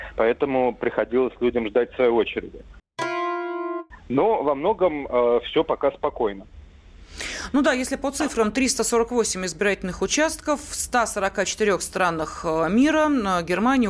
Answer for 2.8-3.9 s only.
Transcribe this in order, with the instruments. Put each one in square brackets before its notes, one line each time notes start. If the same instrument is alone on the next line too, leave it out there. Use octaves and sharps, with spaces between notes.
[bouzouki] E4 F4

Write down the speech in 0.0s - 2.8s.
поэтому приходилось людям ждать своей очереди.